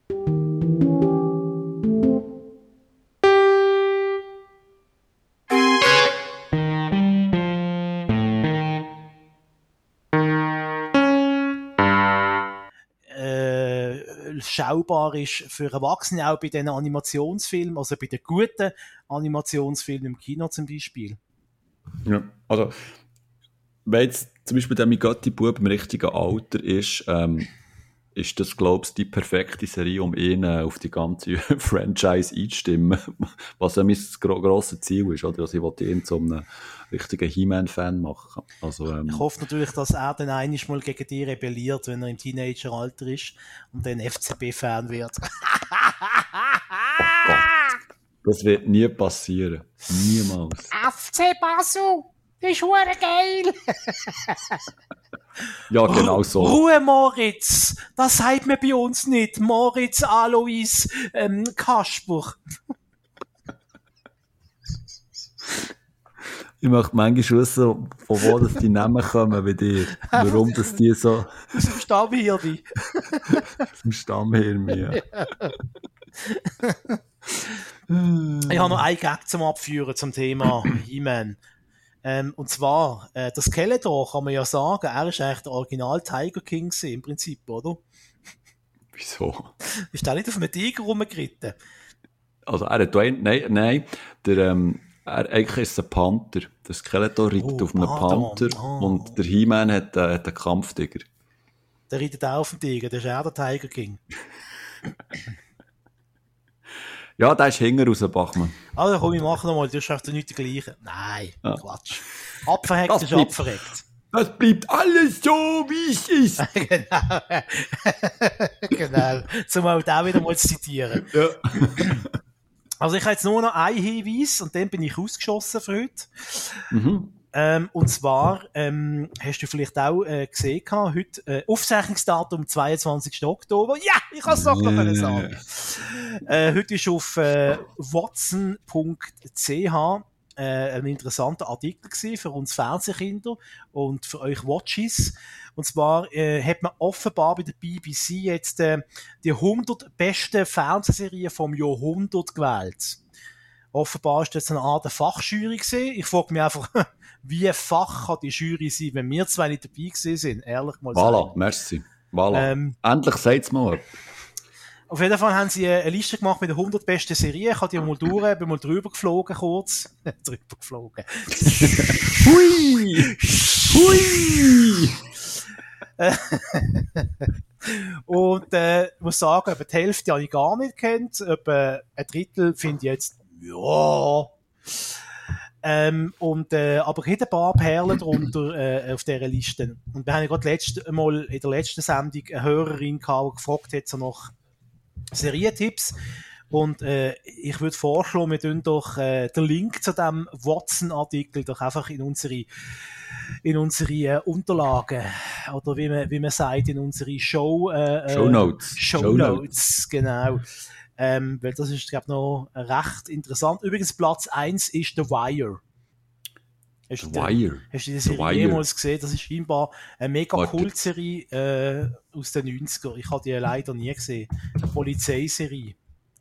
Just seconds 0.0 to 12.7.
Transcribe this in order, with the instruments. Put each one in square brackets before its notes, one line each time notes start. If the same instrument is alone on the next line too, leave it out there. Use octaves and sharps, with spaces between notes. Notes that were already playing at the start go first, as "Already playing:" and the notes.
[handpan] G4
D#3
E3
C#4
G4
A3
C4
[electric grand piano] G4
[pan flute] C4 [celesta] G4 A#4 F#5 [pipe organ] G#5 C6
[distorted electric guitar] G#4 C#5 [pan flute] B4 [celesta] E7
[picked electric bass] D#3
G3
F3
A2
D#3
[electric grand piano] D#3
C#4
G2